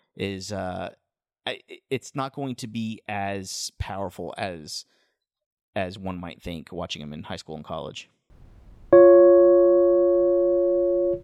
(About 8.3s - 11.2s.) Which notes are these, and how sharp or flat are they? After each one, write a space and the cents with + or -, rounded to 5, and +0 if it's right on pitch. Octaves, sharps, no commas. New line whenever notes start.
F4 +0 C#5 +0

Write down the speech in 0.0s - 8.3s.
is uh, I, it's not going to be as powerful as as one might think watching him in high school and college.